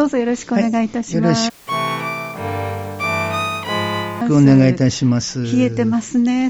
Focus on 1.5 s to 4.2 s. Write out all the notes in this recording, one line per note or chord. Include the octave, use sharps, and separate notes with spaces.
C3 E3 A3 C#6
D6
G2 D3 G3 A#3
G2 E3 A3 D6
D#6
G#2 F3 G#3 B5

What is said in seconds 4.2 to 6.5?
はい、よろしくお願いいたします。冷えてますね。